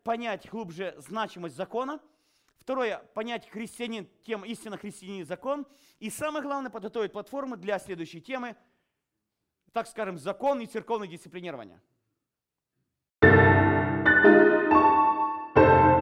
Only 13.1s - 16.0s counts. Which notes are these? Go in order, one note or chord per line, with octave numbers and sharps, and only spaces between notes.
G1 C2 A4 A6
F#6 A6
G#3 D#4 F4
A5 C#6
F1 B1 A4 C5 A5